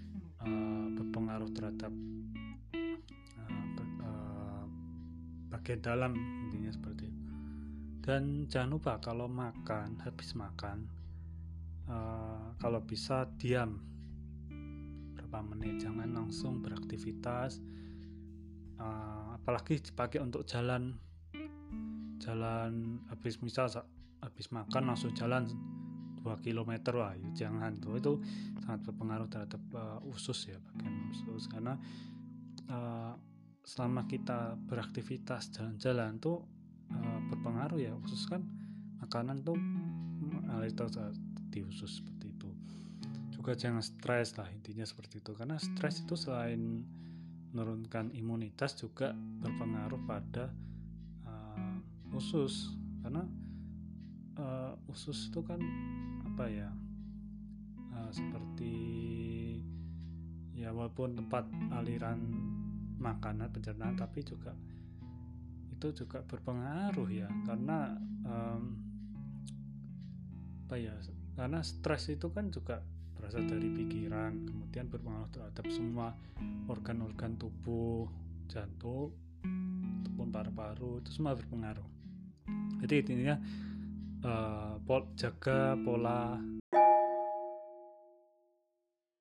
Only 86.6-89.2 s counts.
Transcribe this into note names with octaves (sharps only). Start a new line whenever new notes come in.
F4 D#5 G#5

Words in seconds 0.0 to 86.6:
uh, berpengaruh terhadap uh, bagian dalam intinya seperti itu. Dan jangan lupa kalau makan habis makan uh, kalau bisa diam berapa menit jangan langsung beraktivitas uh, apalagi dipakai untuk jalan jalan habis misal habis makan langsung jalan 2 km wah jangan. Tuh itu sangat berpengaruh terhadap uh, usus ya bagian usus. Karena uh, selama kita beraktivitas jalan-jalan tuh uh, berpengaruh ya khusus kan. Makanan tuh mengalir di usus seperti itu. Juga jangan stres lah intinya seperti itu. Karena stres itu selain menurunkan imunitas juga berpengaruh pada uh, usus. Karena usus itu kan apa ya uh, seperti ya walaupun tempat aliran makanan pencernaan tapi juga itu juga berpengaruh ya. Karena um, apa ya karena stres itu kan juga berasal dari pikiran kemudian berpengaruh terhadap semua organ-organ tubuh jantung ataupun paru-paru itu semua berpengaruh. Jadi intinya uh, jaga pola